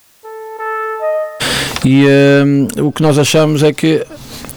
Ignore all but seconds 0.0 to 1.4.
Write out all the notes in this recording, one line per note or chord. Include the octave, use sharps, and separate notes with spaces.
A4
A4
D#5